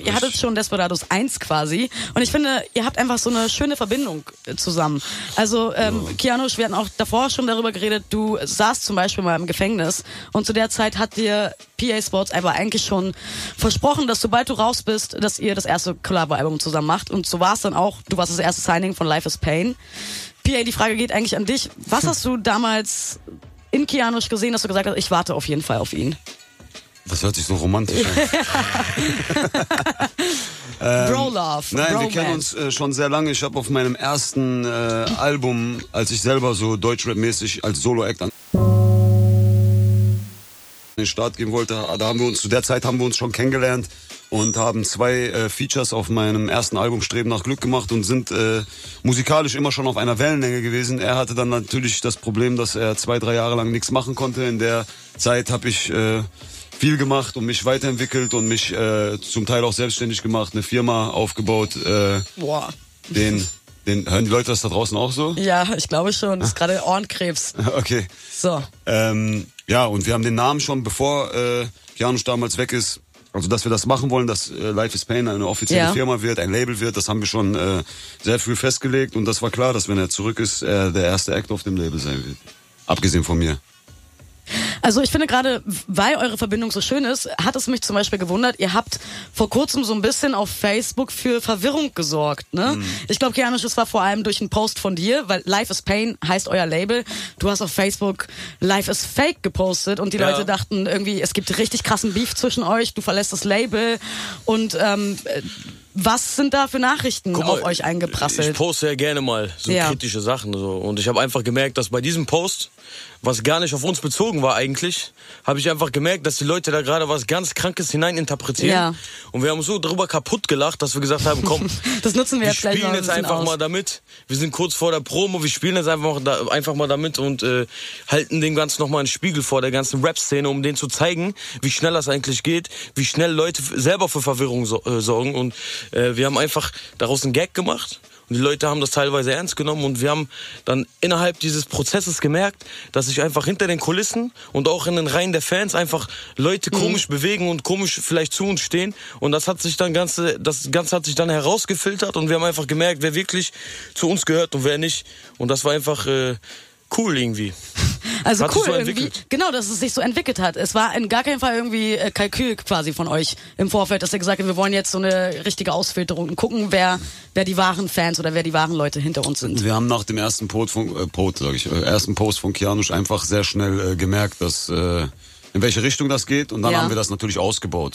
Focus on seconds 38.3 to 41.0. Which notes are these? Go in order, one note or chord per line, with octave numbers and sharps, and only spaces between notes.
G#2 F#3